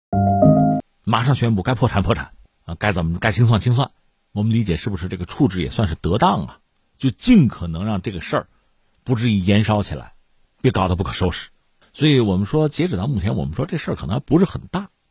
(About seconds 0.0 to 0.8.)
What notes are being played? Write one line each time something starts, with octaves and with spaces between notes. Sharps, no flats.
G2 F5
F5
D#3 G#3 C4 D#5
F5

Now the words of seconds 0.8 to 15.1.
马上宣布该破产破产啊，该怎么该清算清算。我们理解是不是这个处置也算是得当啊？就尽可能让这个事儿不至于延烧起来，别搞得不可收拾。所以我们说，截止到目前，我们说这事儿可能还不是很大，